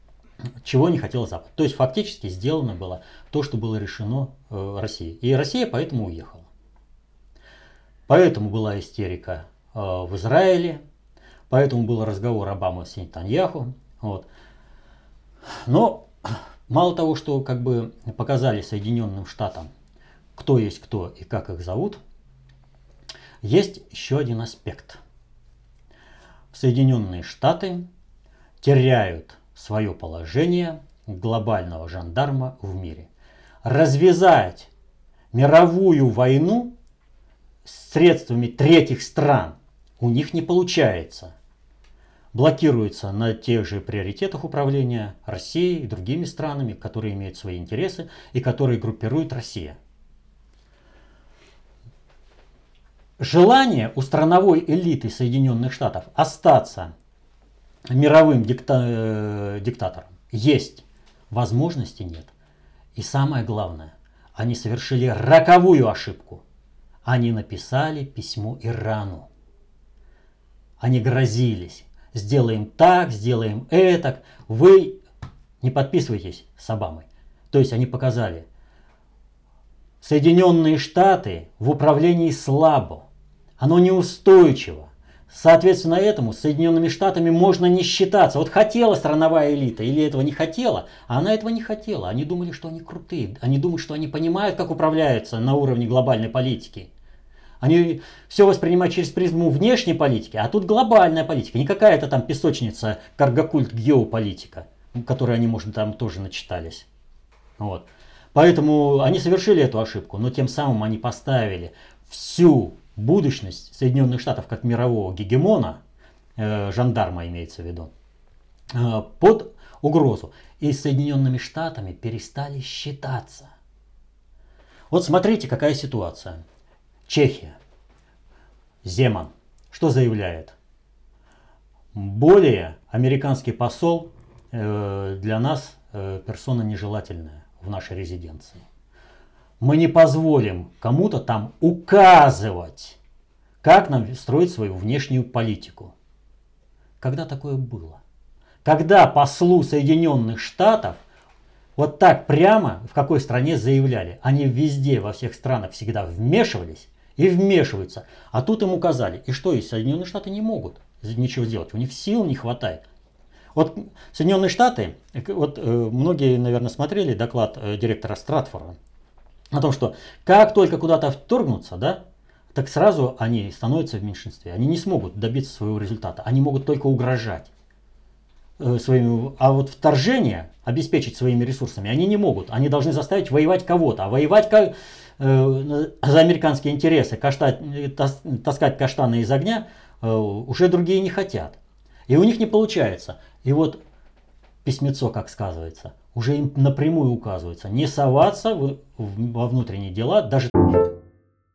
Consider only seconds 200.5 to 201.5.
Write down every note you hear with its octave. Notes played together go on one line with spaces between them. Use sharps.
G1 F2 D3 F3
A4 C5